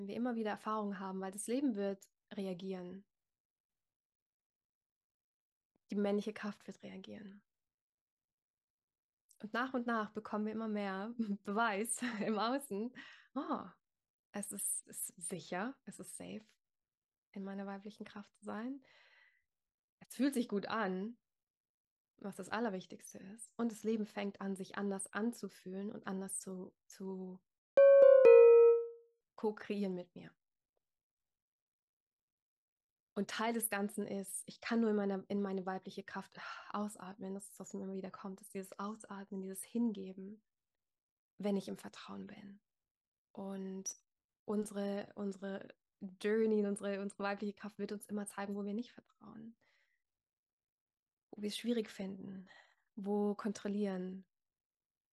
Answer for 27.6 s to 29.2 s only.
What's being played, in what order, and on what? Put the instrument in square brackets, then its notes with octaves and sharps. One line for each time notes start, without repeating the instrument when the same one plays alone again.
[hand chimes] C#5
C5
A#4